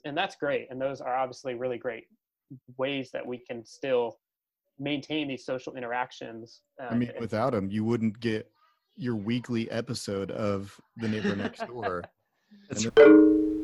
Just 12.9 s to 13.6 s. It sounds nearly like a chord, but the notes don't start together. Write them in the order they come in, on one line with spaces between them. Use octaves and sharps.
A4 D5 G#4 D#4